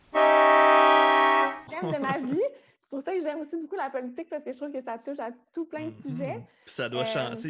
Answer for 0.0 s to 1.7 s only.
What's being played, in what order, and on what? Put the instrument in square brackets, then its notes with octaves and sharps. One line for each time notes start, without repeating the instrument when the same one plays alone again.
[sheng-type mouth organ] C#4 D#4 G4 D#5 E5 C#6